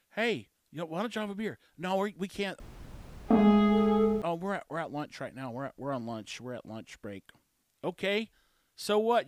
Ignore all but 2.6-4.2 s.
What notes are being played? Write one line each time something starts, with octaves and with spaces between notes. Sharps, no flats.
G#3 A3 G#4 E5
A4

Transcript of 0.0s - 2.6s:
hey, you know, why don't you have a beer? No, we, we can't.